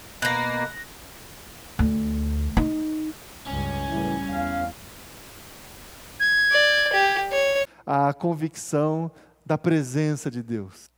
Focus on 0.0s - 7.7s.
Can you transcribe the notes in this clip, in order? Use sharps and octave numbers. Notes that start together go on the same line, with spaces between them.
B2 A#3 F#6 A#6
D2
D#4
C#2 G2 C#4
F#1 A2 E3 G3
E2 F5
G#6
D5
G4
C#5